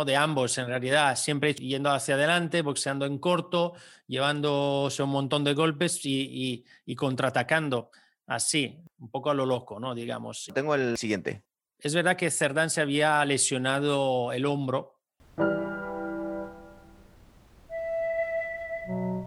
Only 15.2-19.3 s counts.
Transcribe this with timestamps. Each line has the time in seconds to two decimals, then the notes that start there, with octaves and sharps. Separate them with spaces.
15.38 E3 G3 F6
17.70 E5
18.84 B2 F#3